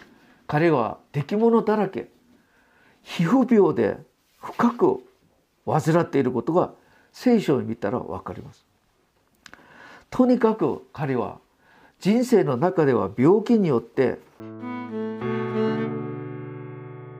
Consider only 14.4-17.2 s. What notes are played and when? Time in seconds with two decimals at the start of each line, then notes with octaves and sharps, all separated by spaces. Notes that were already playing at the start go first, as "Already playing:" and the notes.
Already playing: A2
14.61 B3
14.91 A3
15.21 B2 A3
15.52 A3
15.67 D3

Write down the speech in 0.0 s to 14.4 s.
彼は出来物だらけ皮膚病で深く患っていることが聖書を見たら分かります。とにかく彼は人生の中では病気によって